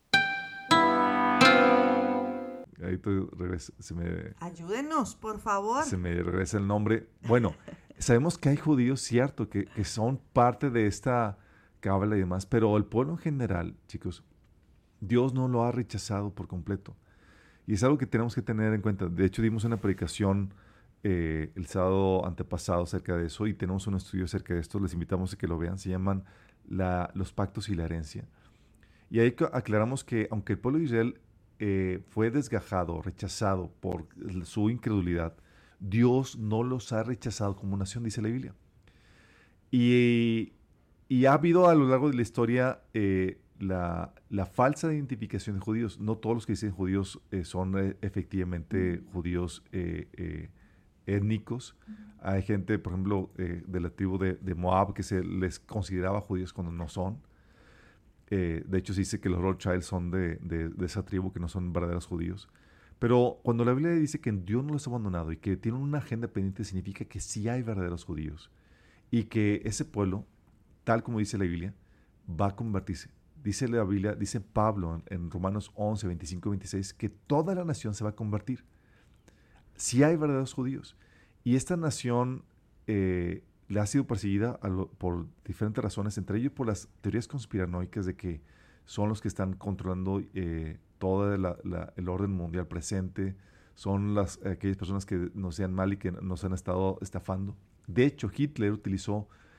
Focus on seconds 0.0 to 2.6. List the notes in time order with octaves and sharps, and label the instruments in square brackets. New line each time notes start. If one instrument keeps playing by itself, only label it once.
[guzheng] G5
[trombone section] G2 B3 [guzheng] E4
[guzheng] C4 F4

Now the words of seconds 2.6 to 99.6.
ahí se me... Ayúdenos, por favor. Se me regresa el nombre. Bueno, sabemos que hay judíos, cierto, que, son parte de esta cábala y demás, pero el pueblo en general, chicos, Dios no lo ha rechazado por completo. Y es algo que tenemos que tener en cuenta. De hecho, dimos una predicación eh, el sábado antepasado acerca de eso y tenemos un estudio acerca de esto. Les invitamos a que lo vean. Se llaman la, los pactos y la herencia. Y ahí aclaramos que aunque el pueblo de Israel eh, fue desgajado, rechazado por su incredulidad, Dios no los ha rechazado como nación, dice la Biblia. Y, ha habido a lo largo de la historia eh, la, falsa identificación de judíos. No todos los que dicen judíos son efectivamente judíos étnicos. Hay gente, por ejemplo, de la tribu de, de, Moab que se les consideraba judíos cuando no son. Eh, de hecho, se dice que los Rothschild son de, esa tribu, que no son verdaderos judíos. Pero cuando la Biblia dice que Dios no los ha abandonado y que tienen una agenda pendiente, significa que sí hay verdaderos judíos. Y que ese pueblo, tal como dice la Biblia, va a convertirse. Dice la Biblia, dice Pablo en, Romanos 11, 25 26, que toda la nación se va a convertir. Sí hay verdaderos judíos. Y esta nación eh, le ha sido perseguida por diferentes razones, entre ellos por las teorías conspiranoicas de que son los que están controlando eh, todo el orden mundial presente, son las, aquellas personas que nos sean mal y que nos han estado estafando. De hecho, Hitler utilizó